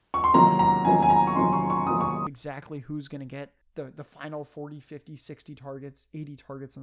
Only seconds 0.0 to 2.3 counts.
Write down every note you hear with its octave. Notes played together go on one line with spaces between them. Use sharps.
C#6
C6
C3 D#3 F#3 A#3 A#5
A#5
C3 D#3 F#3 A#3 G#5
G#5
A#5
C#6
C3 D#3 F#3 A#3 C6
C#6
C#6
C3 D#3 F#3 A#3 D#6
C#6